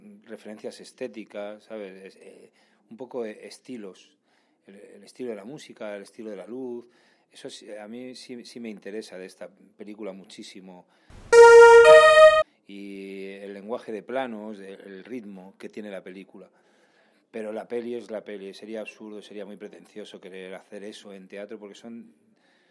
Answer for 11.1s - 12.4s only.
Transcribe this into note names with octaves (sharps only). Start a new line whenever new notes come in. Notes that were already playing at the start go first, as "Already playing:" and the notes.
A#4
D#5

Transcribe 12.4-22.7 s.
Y el lenguaje de planos, el ritmo que tiene la película pero la peli es la peli. Sería absurdo, sería muy pretencioso querer hacer eso en teatro porque son.